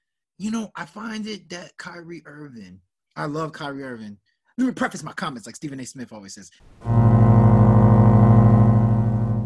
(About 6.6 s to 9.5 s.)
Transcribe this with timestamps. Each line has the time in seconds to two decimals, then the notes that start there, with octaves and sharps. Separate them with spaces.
6.85 G#1 A#2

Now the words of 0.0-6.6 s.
you know, I find it that Kyrie Irving, I love Kyrie Irving. Let me preface my comments like Stephen A. Smith always says.